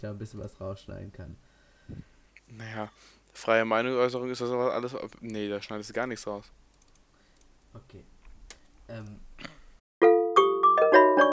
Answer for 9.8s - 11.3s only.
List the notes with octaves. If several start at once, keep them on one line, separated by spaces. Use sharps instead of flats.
F4 A4 F5
G4 C#6 D#6
D6
A#4 D#5
D#4 F#4 C#5 E5 B5
D4 C#5 D5 C#6